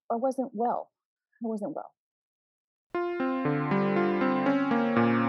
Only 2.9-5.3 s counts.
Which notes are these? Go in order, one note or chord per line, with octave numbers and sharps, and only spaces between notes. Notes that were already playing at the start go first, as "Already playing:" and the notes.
F4
C4
D3
G3
F4
C4
C#4
A#3
A#2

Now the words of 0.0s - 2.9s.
I wasn't well. I wasn't well.